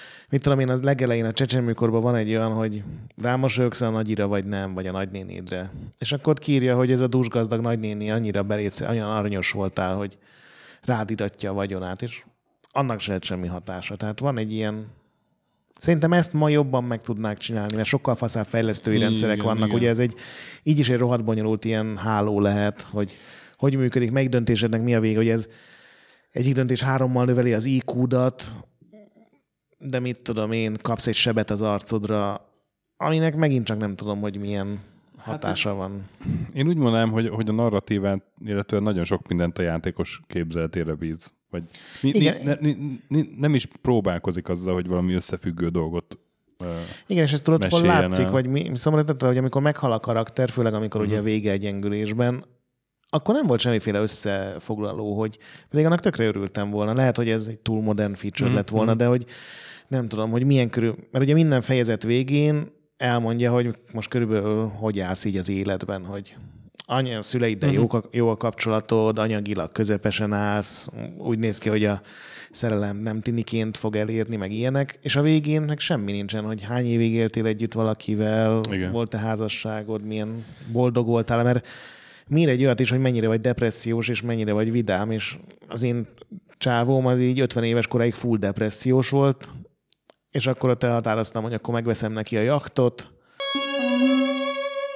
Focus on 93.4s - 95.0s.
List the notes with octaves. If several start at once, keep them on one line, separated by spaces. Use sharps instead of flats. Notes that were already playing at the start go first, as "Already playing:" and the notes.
Already playing: C#5
C#4
B3
C4